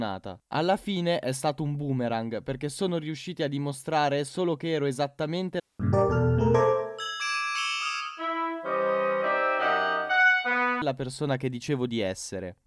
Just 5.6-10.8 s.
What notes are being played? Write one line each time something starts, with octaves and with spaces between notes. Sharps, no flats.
G2 A#2 C#3
G4 A#4 D5
E2 B2 A4 F6
B2 A3 G#4 A#4
A4 C5 E5 A#5 D6 G#6
E6 G#6 F#7
D6 G#6 D7 E7
D#7
C#6 E6 C#7 E7 F7 G7
D#6 F6
E4
E3 G3 C#4 C5 D#5
C4 D#4 G4 D5 E5
F#2 D#4 G4 D#5 E5 F#5
F#5
B3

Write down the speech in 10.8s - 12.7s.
la persona che dicevo di essere.